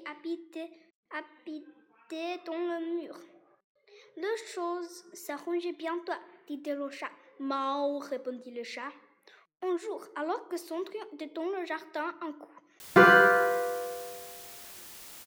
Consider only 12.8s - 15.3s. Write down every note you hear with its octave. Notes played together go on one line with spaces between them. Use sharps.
F4 G4 B4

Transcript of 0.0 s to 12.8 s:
habitait, habitait dans le mur. Les choses s'arrangeaient bientôt, dit-elle au chat. Mao, répondit le chat. Un jour, alors que Cendrillon était dans le jardin un coup